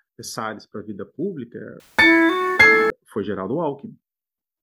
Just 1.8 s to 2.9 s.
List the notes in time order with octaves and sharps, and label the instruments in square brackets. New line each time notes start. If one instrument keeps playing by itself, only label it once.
[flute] E4 [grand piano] A6 C#7
[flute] F#4
[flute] A4 [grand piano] G#6 C7